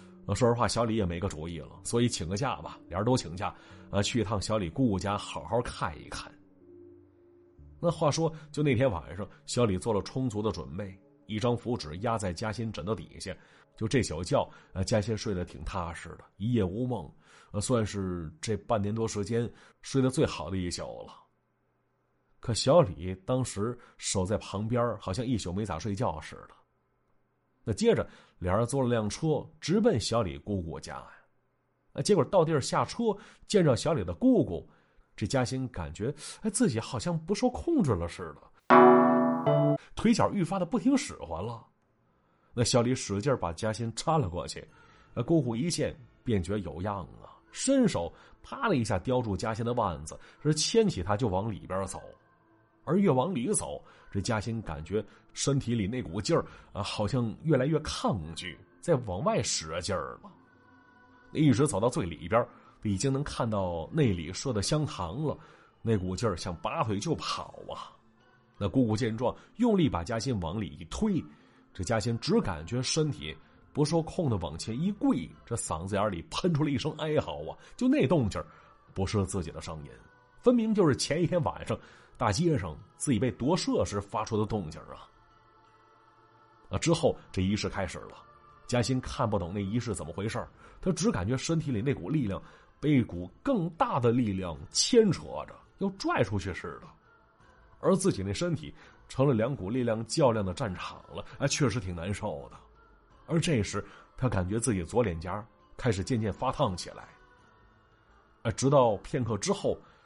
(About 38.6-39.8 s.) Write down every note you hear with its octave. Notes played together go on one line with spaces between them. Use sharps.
C#3 E3 B3 F#4 D5 E5
D3 E5